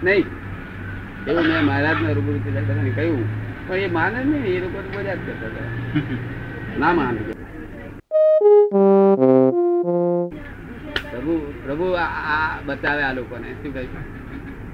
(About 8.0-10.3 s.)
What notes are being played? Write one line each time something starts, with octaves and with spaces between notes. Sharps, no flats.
D#5
G#4
G3
C3
F4
F3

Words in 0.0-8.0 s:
નહીં. એવું મેં મહારાજ ને રૂબરૂ કહ્યું. પણ એ માને નહીં એ લોકો મજા જ કરતા હતા. ના માને.